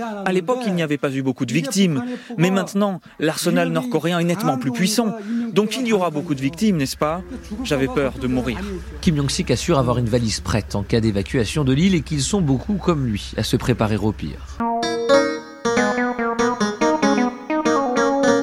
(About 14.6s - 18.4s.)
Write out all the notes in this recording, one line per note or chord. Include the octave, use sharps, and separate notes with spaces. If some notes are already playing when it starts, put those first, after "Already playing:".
Already playing: A#3
E4
C#4
D#4
A#3
G#3 B3
B3
A#3
A#3 B3
G#3
A#3 D#4
G#3 C#4
B3
D#4
A#3 D#4
C#4
B3
A#3 C#4
B3
A#3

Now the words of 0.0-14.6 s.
À l'époque, il n'y avait pas eu beaucoup de victimes, mais maintenant, l'arsenal nord-coréen est nettement plus puissant. Donc il y aura beaucoup de victimes, n'est-ce pas J'avais peur de mourir. Kim Jong-sik assure avoir une valise prête en cas d'évacuation de l'île et qu'ils sont beaucoup comme lui à se préparer au pire.